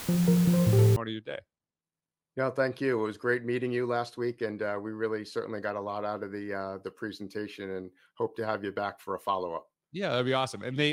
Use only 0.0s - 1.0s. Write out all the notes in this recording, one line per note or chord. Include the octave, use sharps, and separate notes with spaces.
F3
F3 A#4
F3
C5
A2
G4
A4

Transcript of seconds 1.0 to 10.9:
out of your day. No, thank you. It was great meeting you last week, and uh, we really certainly got a lot out of the uh, the presentation, and hope to have you back for a follow up. Yeah, that'd be awesome. And they